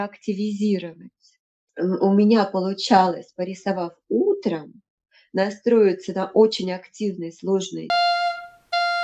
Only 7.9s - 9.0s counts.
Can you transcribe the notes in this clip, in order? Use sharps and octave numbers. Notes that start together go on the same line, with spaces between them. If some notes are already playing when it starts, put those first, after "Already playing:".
Already playing: F5
F5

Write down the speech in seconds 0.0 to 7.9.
активизировать у меня получалось, порисовав утром, настроиться на очень активный, сложный